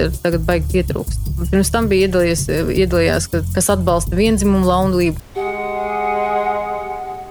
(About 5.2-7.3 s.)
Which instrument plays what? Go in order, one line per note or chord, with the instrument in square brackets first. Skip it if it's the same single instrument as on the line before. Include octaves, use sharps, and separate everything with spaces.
[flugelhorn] G#3 [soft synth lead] G4 [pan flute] F#5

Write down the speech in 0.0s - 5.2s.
ir tagad baigi pietrūkst. Pirms tam bija iedalījies, iedalījās, ka, kas atbalsta vienzimumu laulību,